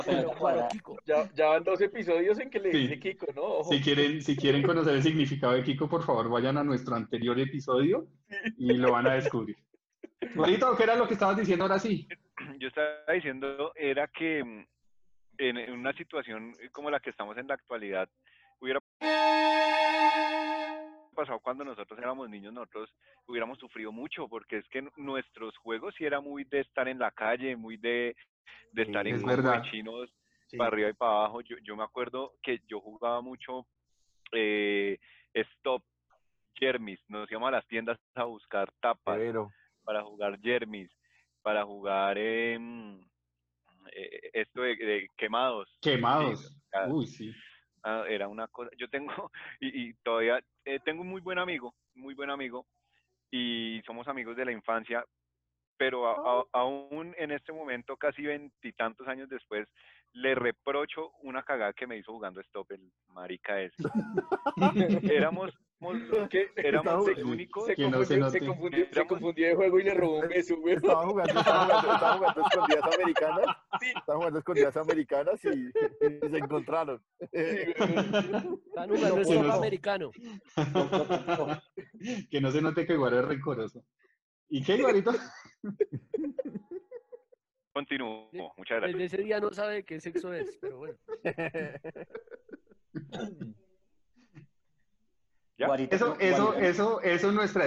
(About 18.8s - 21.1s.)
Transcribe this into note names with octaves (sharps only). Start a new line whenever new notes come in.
D#4 G#5 A5